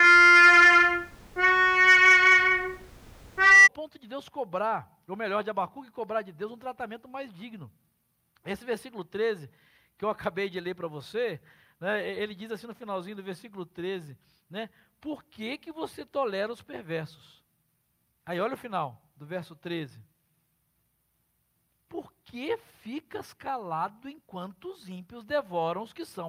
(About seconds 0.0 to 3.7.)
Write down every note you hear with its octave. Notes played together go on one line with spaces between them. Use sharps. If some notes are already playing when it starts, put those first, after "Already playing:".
Already playing: F4
F#4
G4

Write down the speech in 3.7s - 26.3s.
ponto de Deus cobrar, ou melhor, de Abacuque cobrar de Deus um tratamento mais digno. Esse versículo 13, que eu acabei de ler para você, né, ele diz assim no finalzinho do versículo 13, né, por que, que você tolera os perversos? Aí olha o final do verso 13. Por que ficas calado enquanto os ímpios devoram os que são